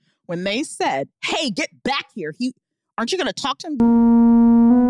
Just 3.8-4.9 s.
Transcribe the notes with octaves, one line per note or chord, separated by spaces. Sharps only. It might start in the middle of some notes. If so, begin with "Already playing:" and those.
Already playing: A#3
B3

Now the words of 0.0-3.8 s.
When they said, "Hey, get back here," he aren't you going to talk to him?